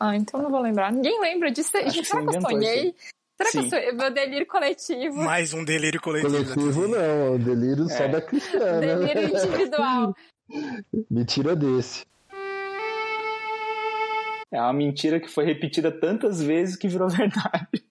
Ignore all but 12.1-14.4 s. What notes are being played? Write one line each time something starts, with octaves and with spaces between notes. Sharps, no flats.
G4
A4
A4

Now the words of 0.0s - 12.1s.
Ah, então não vou lembrar. Ninguém lembra disso. Acho Será que eu sonhei? isso Será que eu Sim. sonhei? Meu delírio coletivo. Mais um delírio coletivo. Coletivo não, o delírio só É. da Cristiana. Delírio individual. Me tira desse.